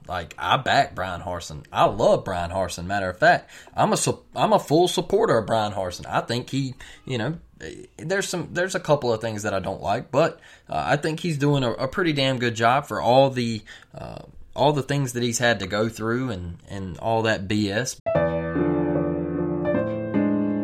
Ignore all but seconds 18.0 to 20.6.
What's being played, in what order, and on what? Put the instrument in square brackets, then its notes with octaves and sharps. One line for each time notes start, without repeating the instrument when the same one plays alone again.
[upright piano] E5
E2 D5
D3 F3
E2
D3 F3
D5
A2 C5
G#3 D4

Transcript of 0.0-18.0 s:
Like I back Bryan Harsin. I love Bryan Harsin. Matter of fact, I'm a I'm a full supporter of Bryan Harsin. I think he, you know, there's some there's a couple of things that I don't like, but uh, I think he's doing a, a pretty damn good job for all the uh, all the things that he's had to go through and and all that BS.